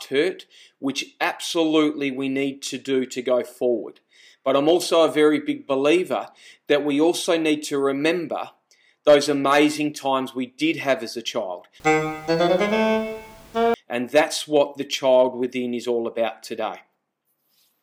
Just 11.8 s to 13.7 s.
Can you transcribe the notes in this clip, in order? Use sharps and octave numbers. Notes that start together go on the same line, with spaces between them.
D#3
E3
F3
F#3
G#3
A3
A#3